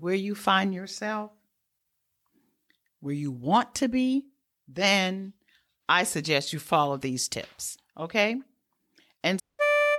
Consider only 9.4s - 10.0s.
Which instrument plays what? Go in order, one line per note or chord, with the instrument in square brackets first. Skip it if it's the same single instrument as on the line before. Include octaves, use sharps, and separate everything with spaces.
[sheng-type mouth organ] D5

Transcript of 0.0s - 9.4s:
where you find yourself, where you want to be, then I suggest you follow these tips. Okay. And